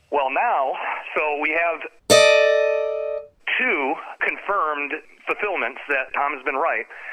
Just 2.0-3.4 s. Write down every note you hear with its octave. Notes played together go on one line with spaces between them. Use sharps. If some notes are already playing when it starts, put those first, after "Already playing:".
A4 D5 D#5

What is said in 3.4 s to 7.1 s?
two confirmed fulfillments that Tom has been right.